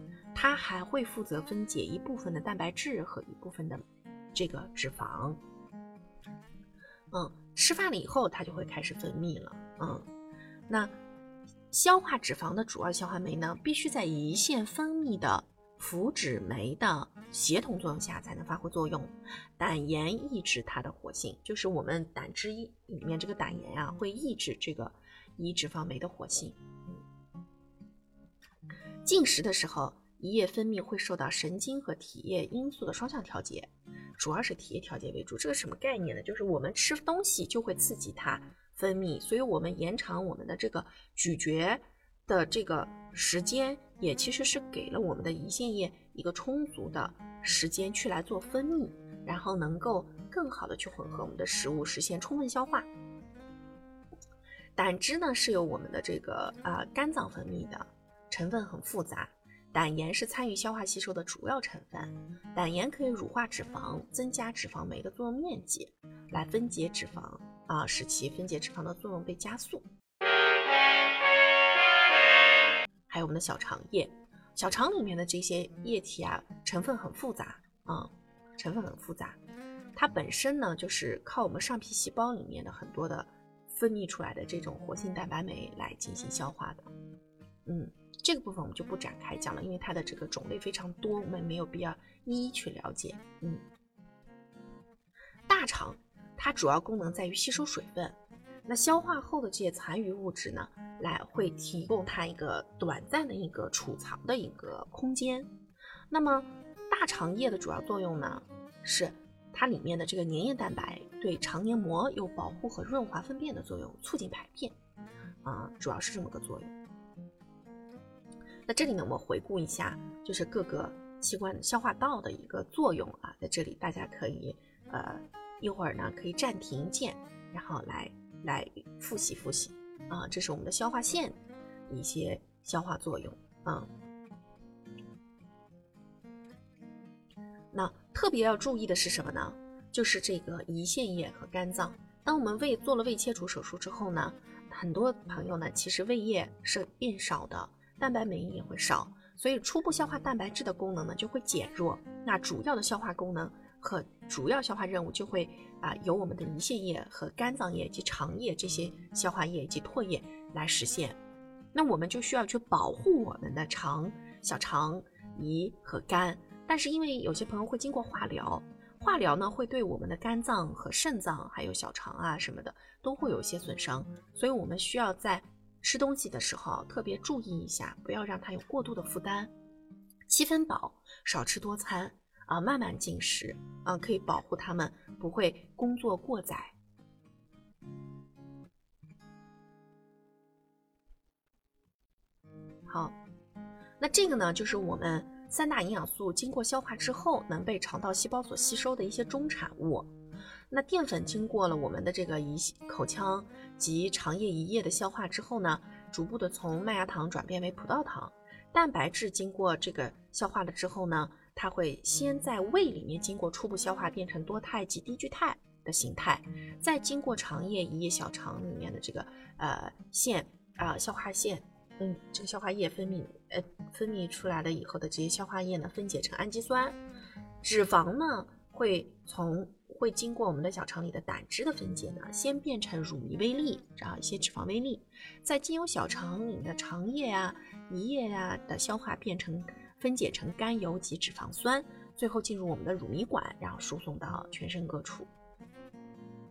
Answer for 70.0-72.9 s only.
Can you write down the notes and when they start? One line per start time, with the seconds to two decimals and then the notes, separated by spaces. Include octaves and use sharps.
70.21 A2 F#3 G4 G#4 A#4
70.66 A2 G3 C#4
71.21 F#2 C#5
71.75 B2 F#3 F4
72.10 D3 A#3 D#4 C5 C#5